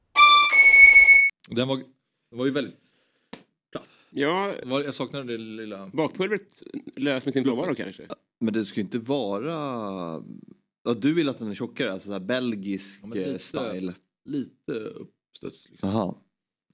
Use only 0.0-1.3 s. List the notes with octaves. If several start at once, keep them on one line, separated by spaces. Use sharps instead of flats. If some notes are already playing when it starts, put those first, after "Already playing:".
D6
C#7